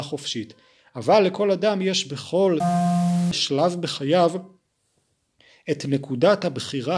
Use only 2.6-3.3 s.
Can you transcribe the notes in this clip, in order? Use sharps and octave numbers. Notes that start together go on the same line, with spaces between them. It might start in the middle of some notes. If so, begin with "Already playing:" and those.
Already playing: F3